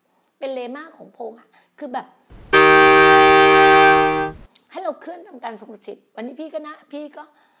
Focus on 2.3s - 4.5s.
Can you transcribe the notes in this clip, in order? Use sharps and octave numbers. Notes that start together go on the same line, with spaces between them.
D#3 G4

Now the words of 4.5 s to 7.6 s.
ให้เราเคลื่อนทำการทรงสิทธิ์วันนี้พี่ก็นะพี่ก็